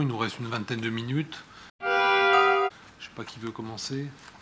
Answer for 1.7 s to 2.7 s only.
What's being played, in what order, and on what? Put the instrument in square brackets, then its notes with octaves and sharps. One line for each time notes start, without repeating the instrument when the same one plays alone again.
[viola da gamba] G4 B4 [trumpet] F5
[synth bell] F#5 D#6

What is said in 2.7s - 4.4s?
Je ne sais pas qui veut commencer.